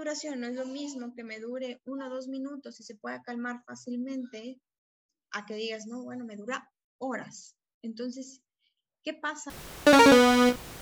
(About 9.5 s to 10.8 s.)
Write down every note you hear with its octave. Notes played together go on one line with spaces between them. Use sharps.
D4
C#4
A#4
C#4
B3